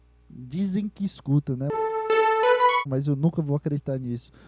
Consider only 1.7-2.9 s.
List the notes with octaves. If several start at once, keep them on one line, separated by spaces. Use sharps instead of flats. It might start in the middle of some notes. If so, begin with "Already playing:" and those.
Already playing: A4
A4
B4
B5
C#6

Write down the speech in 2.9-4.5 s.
Mas eu nunca vou acreditar nisso.